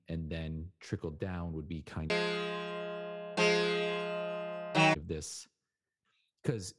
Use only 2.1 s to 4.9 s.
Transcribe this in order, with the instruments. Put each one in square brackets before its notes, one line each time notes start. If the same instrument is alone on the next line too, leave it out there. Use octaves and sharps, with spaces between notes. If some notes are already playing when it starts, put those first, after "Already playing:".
Already playing: [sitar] F3 G#3
F3 G#3
D#3 F#3